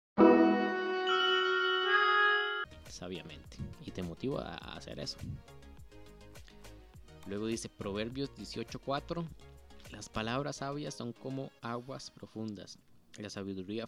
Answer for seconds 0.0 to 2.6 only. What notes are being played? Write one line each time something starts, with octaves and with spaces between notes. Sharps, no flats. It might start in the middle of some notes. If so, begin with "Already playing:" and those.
G#3 B3 E4 F#4
E6 F6 F#7
G#4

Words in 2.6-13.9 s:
sabiamente y te motivo a hacer eso. Luego dice Proverbios 18:4, las palabras sabias son como aguas profundas. La sabiduría